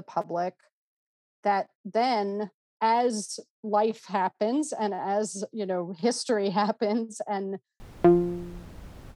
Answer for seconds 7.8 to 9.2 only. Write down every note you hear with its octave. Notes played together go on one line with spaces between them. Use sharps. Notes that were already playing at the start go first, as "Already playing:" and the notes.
F3